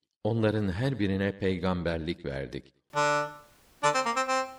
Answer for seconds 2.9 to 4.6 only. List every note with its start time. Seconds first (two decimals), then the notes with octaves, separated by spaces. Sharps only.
2.96 D3 D4
3.83 D3 D4
3.95 C4
4.06 A#3
4.16 C4
4.27 C4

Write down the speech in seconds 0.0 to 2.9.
Onların her birine peygamberlik verdik.